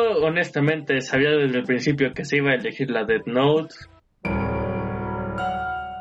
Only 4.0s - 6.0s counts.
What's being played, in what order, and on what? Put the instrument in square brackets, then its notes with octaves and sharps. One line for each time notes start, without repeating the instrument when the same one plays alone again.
[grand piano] D1 C2 D7 [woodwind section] F#3 G3
[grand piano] F#5 F6